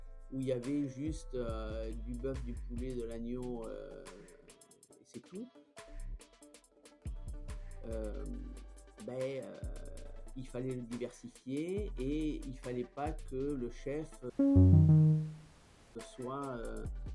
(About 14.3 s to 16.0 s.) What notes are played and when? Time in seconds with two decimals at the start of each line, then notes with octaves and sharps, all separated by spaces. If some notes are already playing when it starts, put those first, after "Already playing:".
14.39 C#4
14.55 F#2
14.72 D#3
14.89 D#3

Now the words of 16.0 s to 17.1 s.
soit